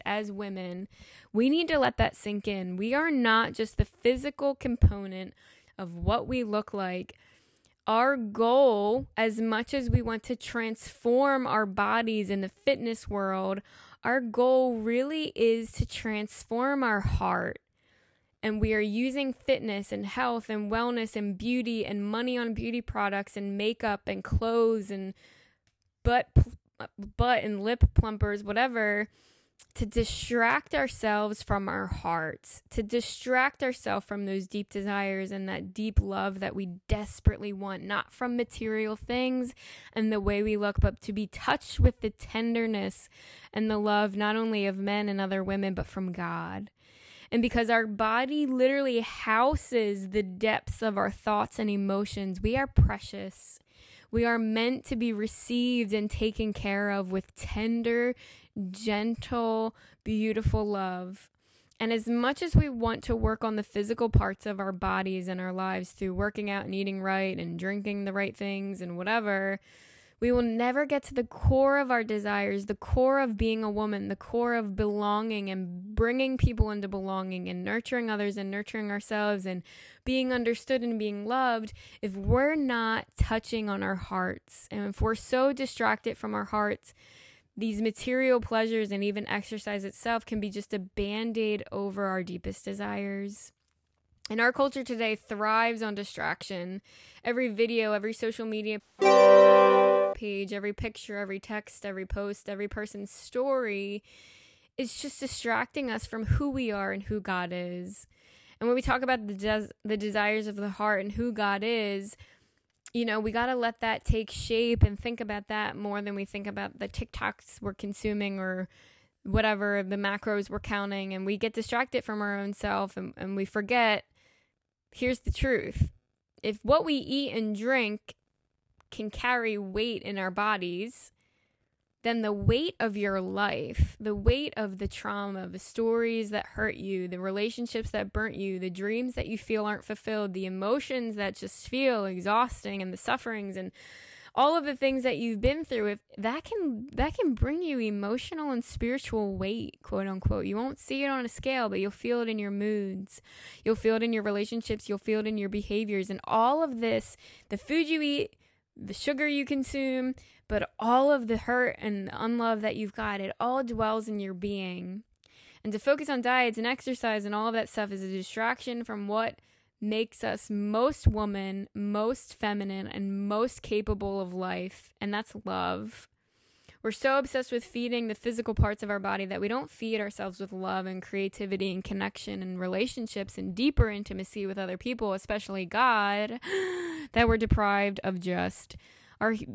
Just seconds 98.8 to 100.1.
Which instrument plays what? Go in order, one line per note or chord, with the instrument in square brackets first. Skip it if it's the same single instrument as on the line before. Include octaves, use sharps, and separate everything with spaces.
[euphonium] G3 [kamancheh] C4 B4 [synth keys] G4 G5 [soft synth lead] D5